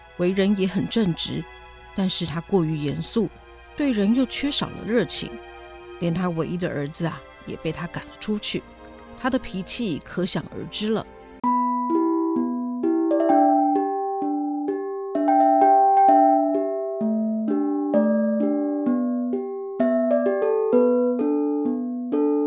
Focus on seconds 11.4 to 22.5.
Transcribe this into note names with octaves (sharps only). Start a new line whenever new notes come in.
B3 B5
E4
G4
B3
E4 G4
D5
E5
D4 G5
G4
D4
G4
D4 E5
G5
E5
G4 G5
G5
D4 E5
G4
A3
D4 G4
A3 D5
D4 G4
B3
G4
B3 E5
D5
G4
A4
B3 B4
D4 A4
B3
D4 A4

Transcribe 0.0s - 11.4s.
为人也很正直，但是他过于严肃，对人又缺少了热情。”连他唯一的儿子啊，也被他赶了出去，他的脾气可想而知了。